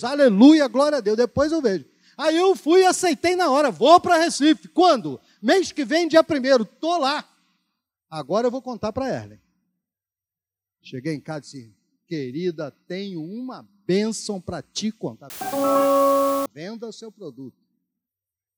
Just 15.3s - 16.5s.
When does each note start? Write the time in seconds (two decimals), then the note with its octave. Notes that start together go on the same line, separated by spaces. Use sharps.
15.41 G5
15.52 C#4
15.64 E5
15.75 C#5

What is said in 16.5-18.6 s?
Venda o seu produto.